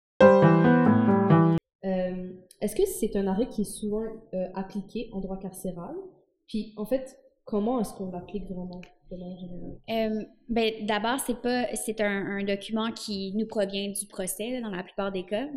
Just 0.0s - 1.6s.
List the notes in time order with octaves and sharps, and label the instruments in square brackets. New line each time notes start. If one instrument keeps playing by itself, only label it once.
[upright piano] G3 C5
E3
B3
A2
G3
E3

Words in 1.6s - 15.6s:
Euh, Est-ce que c'est un arrêt qui est souvent euh, appliqué en droit carcéral? Puis en fait, comment est-ce qu'on l'applique vraiment de manière générale? Euh, ben, d'abord, c'est pas, c'est un, un document qui nous provient du procès là, dans la plupart des cas.